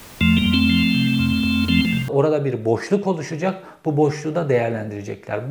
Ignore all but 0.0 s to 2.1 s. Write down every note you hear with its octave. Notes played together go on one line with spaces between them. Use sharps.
F2 F3 A3
G3 A#3
F2
A3 C4
F3
C3
F2
F2
F3 A3 C4
F3 A3
C3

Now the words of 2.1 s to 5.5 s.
orada bir boşluk oluşacak. Bu boşluğu da değerlendirecekler.